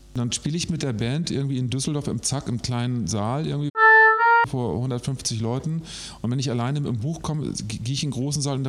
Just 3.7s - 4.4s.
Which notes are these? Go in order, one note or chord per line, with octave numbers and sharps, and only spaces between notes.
A4
A#4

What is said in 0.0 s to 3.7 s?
Dann spiele ich mit der Band irgendwie in Düsseldorf im Zack im kleinen Saal irgendwie